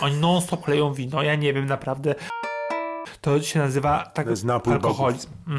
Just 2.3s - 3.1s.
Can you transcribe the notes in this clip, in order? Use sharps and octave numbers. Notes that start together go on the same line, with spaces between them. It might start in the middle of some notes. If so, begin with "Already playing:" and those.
Already playing: A#4
D5
E4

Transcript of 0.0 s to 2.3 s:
Oni non-stop kleją wino. Ja nie wiem, naprawdę,